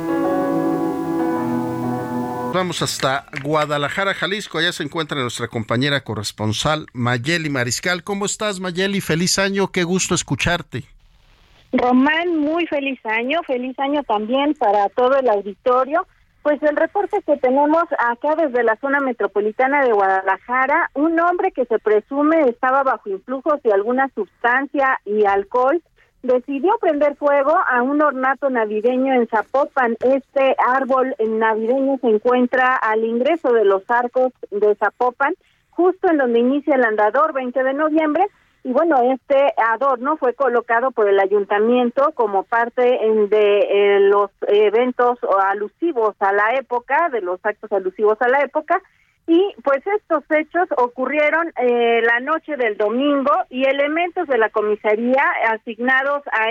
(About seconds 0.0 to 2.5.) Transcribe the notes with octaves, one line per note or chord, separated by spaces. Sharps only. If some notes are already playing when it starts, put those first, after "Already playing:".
Already playing: E3
C#4
C#4 F#4
E3
E3
E3
E3
E3
B3
B2
B2
B2
B2 F#4
B2
B3
B3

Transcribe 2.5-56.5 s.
vamos hasta Guadalajara, Jalisco. Allá se encuentra nuestra compañera corresponsal Mayeli Mariscal. ¿Cómo estás, Mayeli? Feliz año, qué gusto escucharte. Román, muy feliz año. Feliz año también para todo el auditorio. Pues el reporte que tenemos acá desde la zona metropolitana de Guadalajara, un hombre que se presume estaba bajo influjos de alguna sustancia y alcohol decidió prender fuego a un ornato navideño en Zapopan. Este árbol navideño se encuentra al ingreso de los arcos de Zapopan, justo en donde inicia el andador 20 de noviembre. Y bueno, este adorno fue colocado por el ayuntamiento como parte de eh, los eventos alusivos a la época, de los actos alusivos a la época, y pues estos hechos ocurrieron eh, la noche del domingo y elementos de la comisaría asignados a